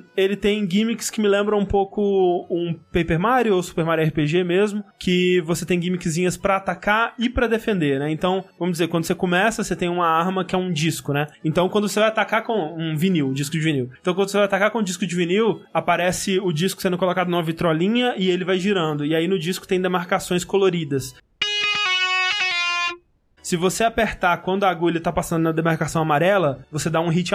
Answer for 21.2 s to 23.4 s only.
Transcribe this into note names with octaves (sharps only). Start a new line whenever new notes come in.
G#4
G#4
G#4
F#4
G#4
F#4
F4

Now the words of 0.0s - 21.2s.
ele tem gimmicks que me lembram um pouco um Paper Mario ou Super Mario RPG mesmo, que você tem gimmickzinhas pra atacar e pra defender, né? Então, vamos dizer, quando você começa, você tem uma arma que é um disco, né? Então, quando você vai atacar com um vinil, um disco de vinil. Então, quando você vai atacar com um disco de vinil, aparece o disco sendo colocado numa vitrolinha e ele vai girando. E aí no disco tem demarcações coloridas.